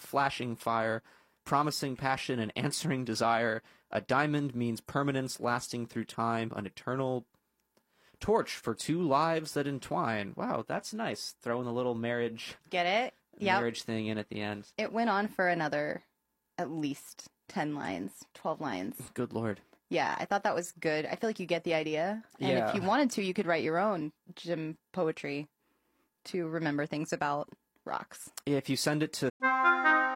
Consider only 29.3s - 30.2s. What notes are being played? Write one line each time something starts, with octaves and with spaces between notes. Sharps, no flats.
C4 C5
F4
D#4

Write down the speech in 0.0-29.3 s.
flashing fire, promising passion and answering desire. A diamond means permanence lasting through time, an eternal torch for two lives that entwine. Wow, that's nice. Throwing a little marriage get it? Yeah. marriage thing in at the end. It went on for another at least 10 lines, 12 lines. Good lord. Yeah, I thought that was good. I feel like you get the idea. And Yeah. if you wanted to, you could write your own gym poetry to remember things about rocks. If you send it to